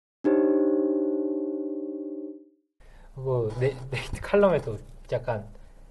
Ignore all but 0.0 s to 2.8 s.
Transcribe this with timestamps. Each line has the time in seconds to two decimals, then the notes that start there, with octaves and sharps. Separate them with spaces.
0.24 D4 D#4 G4 C5 C#5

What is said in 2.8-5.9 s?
그거 네, 네이트 칼럼에 또 약간